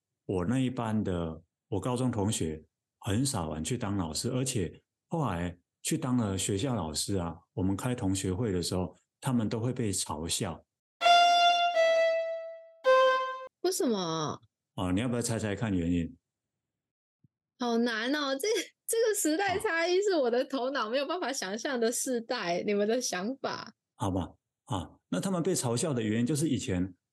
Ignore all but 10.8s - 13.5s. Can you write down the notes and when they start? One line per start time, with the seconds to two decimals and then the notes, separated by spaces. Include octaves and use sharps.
11.02 F5
11.75 E5
12.85 C5